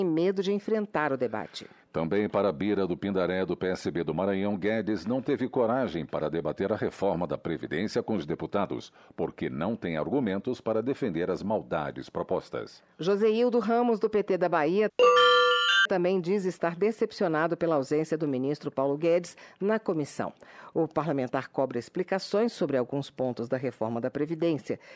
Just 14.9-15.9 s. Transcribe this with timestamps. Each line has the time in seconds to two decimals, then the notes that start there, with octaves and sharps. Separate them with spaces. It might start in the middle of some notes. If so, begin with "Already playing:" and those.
14.99 B4 D6 F7
15.16 F6 A6 G7
15.51 F#7
15.68 G6 F7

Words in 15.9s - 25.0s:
também diz estar decepcionado pela ausência do ministro Paulo Guedes na comissão. O parlamentar cobra explicações sobre alguns pontos da reforma da Previdência,